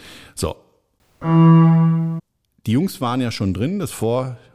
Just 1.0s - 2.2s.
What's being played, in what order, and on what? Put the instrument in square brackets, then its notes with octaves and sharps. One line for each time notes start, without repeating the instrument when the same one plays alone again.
[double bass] E3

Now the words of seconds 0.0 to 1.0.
So,